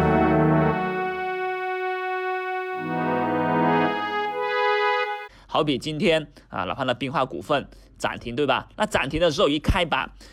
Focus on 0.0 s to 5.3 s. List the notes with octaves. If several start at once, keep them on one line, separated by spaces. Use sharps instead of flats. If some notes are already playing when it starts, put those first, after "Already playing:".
Already playing: D#2 D#3 F#3 A3 F#4
F#4
G#2 E3 B3 D#4
G#4
G#4 B4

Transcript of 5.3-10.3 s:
好比今天啊，老潘的冰化股份涨停，对吧？那涨停的时候一开板，